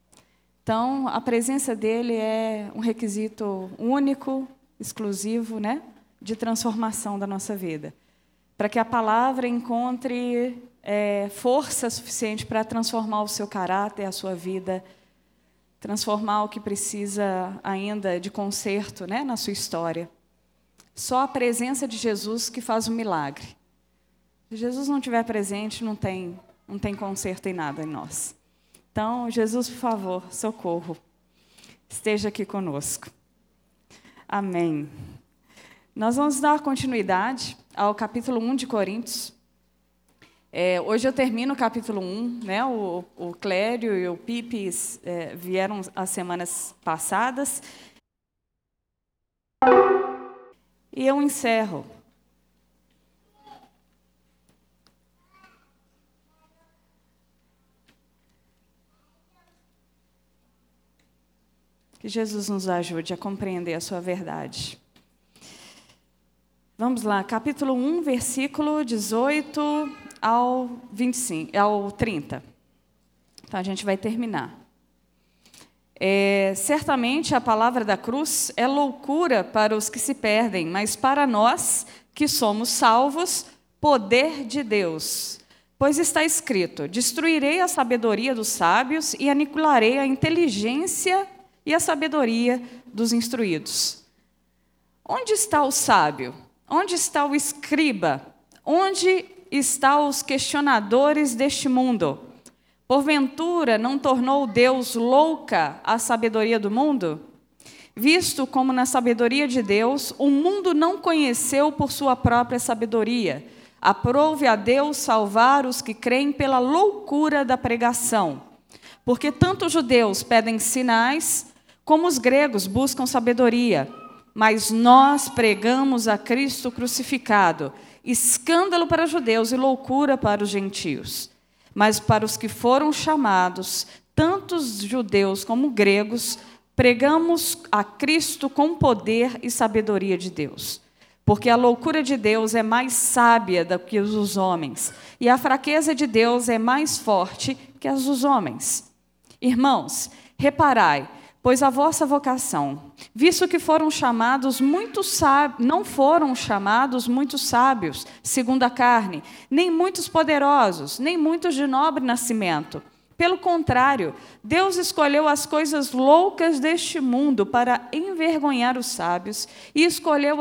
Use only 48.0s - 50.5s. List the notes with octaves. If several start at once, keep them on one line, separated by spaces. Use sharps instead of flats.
C4 F#4 G4 B4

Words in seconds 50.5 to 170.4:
e eu encerro. Que Jesus nos ajude a compreender a sua verdade. Vamos lá, capítulo 1, versículo 18 ao 25, ao 30. Então a gente vai terminar. É, certamente a palavra da cruz é loucura para os que se perdem, mas para nós que somos salvos, poder de Deus. Pois está escrito: Destruirei a sabedoria dos sábios e aniquilarei a inteligência e a sabedoria dos instruídos. Onde está o sábio? Onde está o escriba? Onde estão os questionadores deste mundo? Porventura não tornou Deus louca a sabedoria do mundo? Visto como na sabedoria de Deus, o mundo não conheceu por sua própria sabedoria. Aprove a Deus salvar os que creem pela loucura da pregação. Porque tanto os judeus pedem sinais, como os gregos buscam sabedoria. Mas nós pregamos a Cristo crucificado, escândalo para judeus e loucura para os gentios. Mas para os que foram chamados, tanto os judeus como gregos, pregamos a Cristo com poder e sabedoria de Deus. Porque a loucura de Deus é mais sábia do que os homens, e a fraqueza de Deus é mais forte que as dos homens. Irmãos, reparai, pois a vossa vocação, visto que foram chamados muitos sábios, não foram chamados muitos sábios, segundo a carne, nem muitos poderosos, nem muitos de nobre nascimento. Pelo contrário, Deus escolheu as coisas loucas deste mundo para envergonhar os sábios, e escolheu